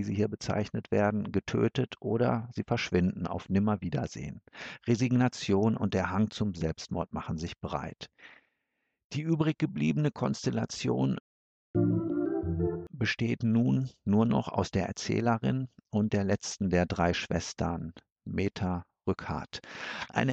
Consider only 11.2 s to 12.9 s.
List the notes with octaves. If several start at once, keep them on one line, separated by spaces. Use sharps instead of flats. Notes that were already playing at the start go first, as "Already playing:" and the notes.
A2 F3 D4 F4
E4
D4 F4
E4 G4
F2 E3
F4 A4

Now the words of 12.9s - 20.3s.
besteht nun nur noch aus der Erzählerin und der letzten der drei Schwestern, Meta Rückhart. Eine